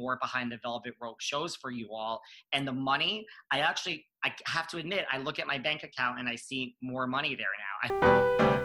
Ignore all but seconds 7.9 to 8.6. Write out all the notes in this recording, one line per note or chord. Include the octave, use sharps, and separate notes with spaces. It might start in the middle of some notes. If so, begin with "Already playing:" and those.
Already playing: G4
E2 B2 G3 B4
D2 C3 G3 C4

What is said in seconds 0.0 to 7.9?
more behind the velvet rope shows for you all. And the money, I actually, I have to admit, I look at my bank account and I see more money there now.